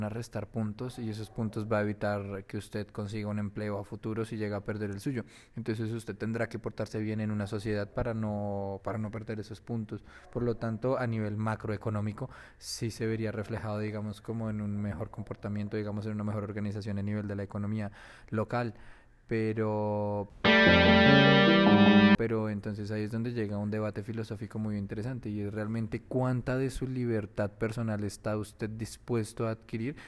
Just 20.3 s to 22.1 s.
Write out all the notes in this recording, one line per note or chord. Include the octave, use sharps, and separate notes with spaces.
G3 A3
F2
A3
C#3
A#3
E3
G#2
G#2